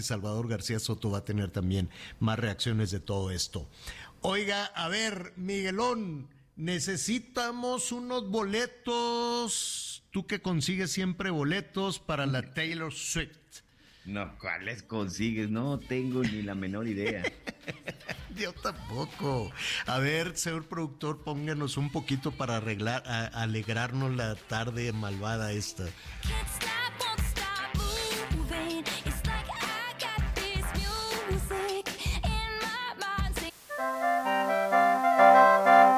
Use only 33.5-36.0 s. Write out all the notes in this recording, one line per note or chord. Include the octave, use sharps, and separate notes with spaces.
D5
C4 C5 E5
E5
D5 F5
G3 G5 A#5
E5 G5
C4 D5 F5
F5
E5
G3 D5 F5
C5 E5
C4 D5 F5